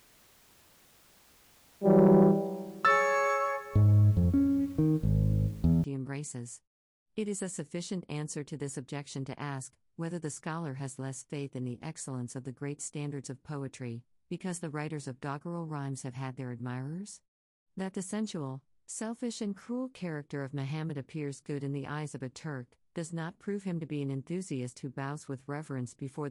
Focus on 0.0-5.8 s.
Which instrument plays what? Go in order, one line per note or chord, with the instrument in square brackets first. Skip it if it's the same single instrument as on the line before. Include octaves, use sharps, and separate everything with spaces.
[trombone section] E3 F#3 G3
[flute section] G#4 C#5 C#6 [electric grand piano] E6 A6
[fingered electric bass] G#2
F2
C#4
D#3
G#1
E2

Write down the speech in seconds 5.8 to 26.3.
he embraces. It is a sufficient answer to this objection to ask whether the scholar has less faith in the excellence of the great standards of poetry, because the writers of doggerel rhymes have had their admirers? That the sensual, selfish, and cruel character of Muhammad appears good in the eyes of a Turk does not prove him to be an enthusiast who bows with reverence before